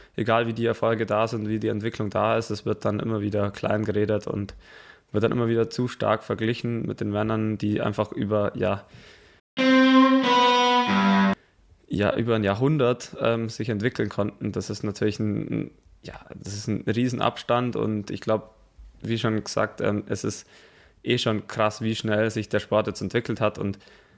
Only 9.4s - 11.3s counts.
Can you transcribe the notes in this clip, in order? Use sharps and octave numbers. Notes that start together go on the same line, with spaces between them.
C4
B3 B4
G2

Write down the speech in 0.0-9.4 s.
egal wie die Erfolge da sind, wie die Entwicklung da ist, es wird dann immer wieder klein geredet und wird dann immer wieder zu stark verglichen mit den Männern, die einfach über ja,